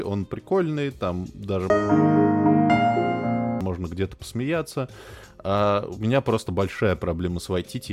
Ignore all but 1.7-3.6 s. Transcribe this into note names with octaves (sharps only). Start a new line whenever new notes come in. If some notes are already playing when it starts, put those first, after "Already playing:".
Already playing: G#2 D#5
D#3 A#3
G#2
D#3 A#3
A#2 F5
F3 C4
A#2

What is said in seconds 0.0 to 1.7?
Он прикольный, там даже